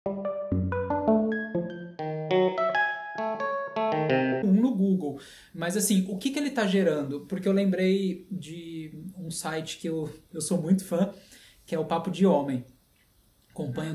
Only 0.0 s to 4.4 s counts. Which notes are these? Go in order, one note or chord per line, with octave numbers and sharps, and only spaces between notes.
G3
D5
F#2
B4
D4
A3
G#6
F3
G6
D#3
F#3
E5
G#5
A3
C#5
A3
D#3
C3